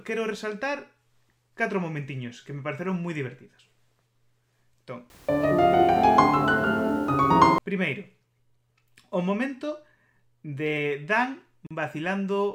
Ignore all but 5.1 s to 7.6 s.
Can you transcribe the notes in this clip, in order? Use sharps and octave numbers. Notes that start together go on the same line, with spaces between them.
D3 D5
D#5
F3
F5
F3 F#5
G5
A3
G#5
D3 C6
E6
A3
F#6
A3 F6
D4
C#3 D#6
C#6
E3 A#5
C6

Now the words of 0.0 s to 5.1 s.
quero resaltar catro momentiños que me pareceron moi divertidos. Entón,